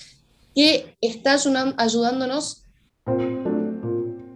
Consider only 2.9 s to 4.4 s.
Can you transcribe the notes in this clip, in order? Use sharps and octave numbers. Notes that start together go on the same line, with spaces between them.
A#2 C4
F#3 A3 D4
A#2